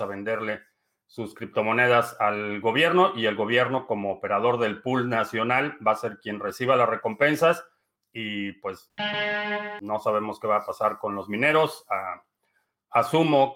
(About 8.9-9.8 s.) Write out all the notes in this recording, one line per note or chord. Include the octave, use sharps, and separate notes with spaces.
G#3
G#3